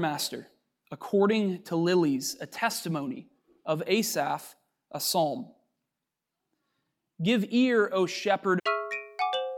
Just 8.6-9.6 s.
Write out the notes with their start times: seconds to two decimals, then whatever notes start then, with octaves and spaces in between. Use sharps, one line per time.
8.66 G#4 E5 C#6 E6 F6 D#7
8.91 A#6 D7 D#7
9.19 F#5 G#5 D6
9.33 C5 E7 F#7